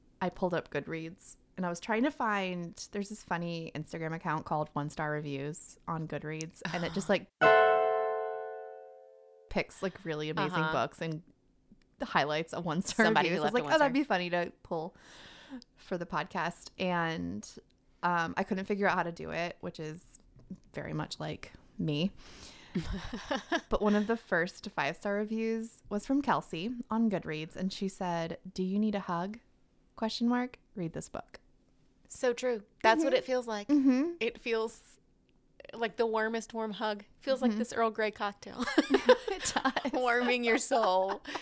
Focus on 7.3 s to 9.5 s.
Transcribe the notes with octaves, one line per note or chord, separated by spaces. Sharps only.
A4 C5 E5 F#5